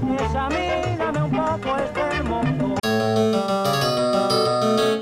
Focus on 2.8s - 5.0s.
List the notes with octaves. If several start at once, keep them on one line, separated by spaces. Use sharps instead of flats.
A2 C#5
A2
A3
G3
G3
C#3 D5
C#5
B2 B4
B2
G3
B2 A4
B2
A3
A3 C#4